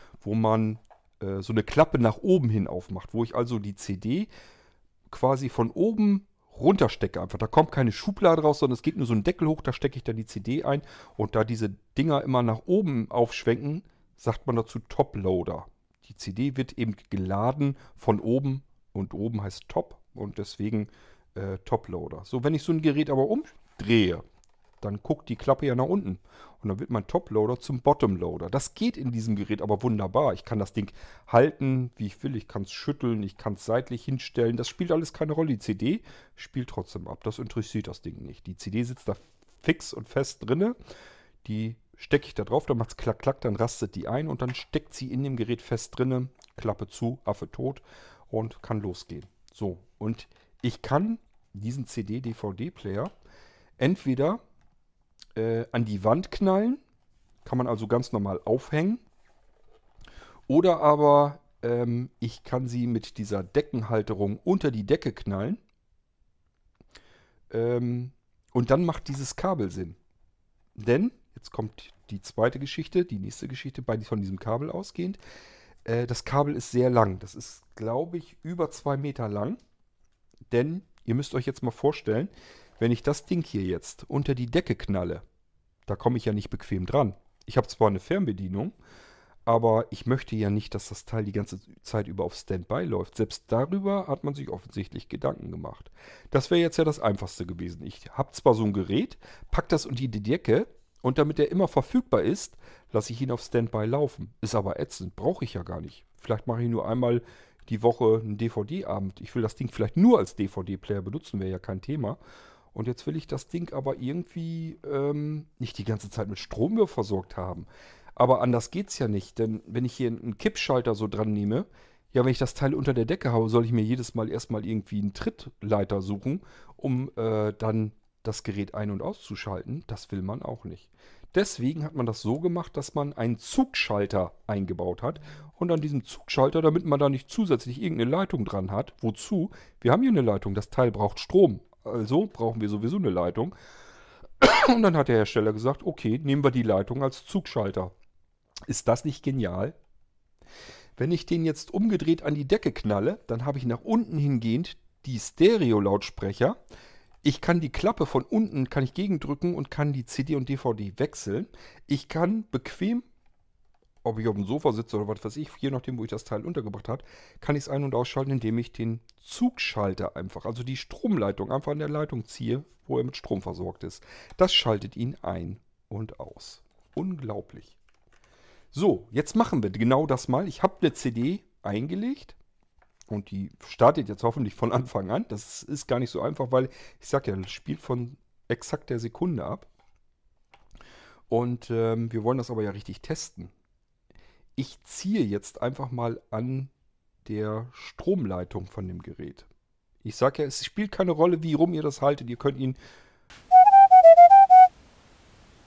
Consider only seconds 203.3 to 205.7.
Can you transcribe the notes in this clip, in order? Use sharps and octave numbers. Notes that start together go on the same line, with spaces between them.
F#5
G#5
G5
F#5
E5
F5
G5
F#5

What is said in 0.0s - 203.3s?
wo man äh, so eine Klappe nach oben hin aufmacht, wo ich also die CD quasi von oben runterstecke einfach. Da kommt keine Schublade raus, sondern es geht nur so ein Deckel hoch, da stecke ich dann die CD ein und da diese Dinger immer nach oben aufschwenken, sagt man dazu Toploader. Die CD wird eben geladen von oben und oben heißt Top und deswegen äh, Toploader. So, wenn ich so ein Gerät aber umdrehe, dann guckt die Klappe ja nach unten. Und dann wird mein Toploader zum Bottomloader. Das geht in diesem Gerät aber wunderbar. Ich kann das Ding halten, wie ich will. Ich kann es schütteln, ich kann es seitlich hinstellen. Das spielt alles keine Rolle. Die CD spielt trotzdem ab. Das interessiert das Ding nicht. Die CD sitzt da fix und fest drinne. Die stecke ich da drauf, dann macht es klack, klack, dann rastet die ein und dann steckt sie in dem Gerät fest drinne. Klappe zu, Affe tot und kann losgehen. So, und ich kann diesen CD-DVD-Player entweder äh, an die Wand knallen, kann man also ganz normal aufhängen, oder aber ähm, ich kann sie mit dieser Deckenhalterung unter die Decke knallen ähm, und dann macht dieses Kabel Sinn. Denn, jetzt kommt die zweite Geschichte, die nächste Geschichte, bei von diesem Kabel ausgehend. Äh, das Kabel ist sehr lang. Das ist, glaube ich, über zwei Meter lang. Denn ihr müsst euch jetzt mal vorstellen, wenn ich das Ding hier jetzt unter die Decke knalle, da komme ich ja nicht bequem dran. Ich habe zwar eine Fernbedienung, aber ich möchte ja nicht, dass das Teil die ganze Zeit über auf Standby läuft. Selbst darüber hat man sich offensichtlich Gedanken gemacht. Das wäre jetzt ja das Einfachste gewesen. Ich habe zwar so ein Gerät, pack das unter die Decke und damit er immer verfügbar ist, lasse ich ihn auf Standby laufen. Ist aber ätzend, brauche ich ja gar nicht. Vielleicht mache ich nur einmal die Woche einen DVD-Abend. Ich will das Ding vielleicht nur als DVD-Player benutzen, wäre ja kein Thema. Und jetzt will ich das Ding aber irgendwie ähm, nicht die ganze Zeit mit Strom versorgt haben. Aber anders geht's ja nicht, denn wenn ich hier einen Kippschalter so dran nehme, ja, wenn ich das Teil unter der Decke habe, soll ich mir jedes Mal erstmal irgendwie einen Trittleiter suchen, um äh, dann das Gerät ein- und auszuschalten. Das will man auch nicht. Deswegen hat man das so gemacht, dass man einen Zugschalter eingebaut hat. Und an diesem Zugschalter, damit man da nicht zusätzlich irgendeine Leitung dran hat, wozu? Wir haben hier eine Leitung, das Teil braucht Strom. Also brauchen wir sowieso eine Leitung. Und dann hat der Hersteller gesagt, okay, nehmen wir die Leitung als Zugschalter. Ist das nicht genial? Wenn ich den jetzt umgedreht an die Decke knalle, dann habe ich nach unten hingehend die Stereo-Lautsprecher. Ich kann die Klappe von unten kann ich gegendrücken und kann die CD und DVD wechseln. Ich kann bequem, ob ich auf dem Sofa sitze oder was weiß ich, je nachdem, wo ich das Teil untergebracht habe, kann ich es ein- und ausschalten, indem ich den Zugschalter einfach, also die Stromleitung, einfach an der Leitung ziehe, wo er mit Strom versorgt ist. Das schaltet ihn ein und aus. Unglaublich. So, jetzt machen wir genau das mal. Ich habe eine CD eingelegt und die startet jetzt hoffentlich von Anfang an. Das ist gar nicht so einfach, weil ich sage ja, das spielt von exakt der Sekunde ab. Und ähm, wir wollen das aber ja richtig testen. Ich ziehe jetzt einfach mal an der Stromleitung von dem Gerät. Ich sage ja, es spielt keine Rolle, wie rum ihr das haltet. Ihr könnt ihn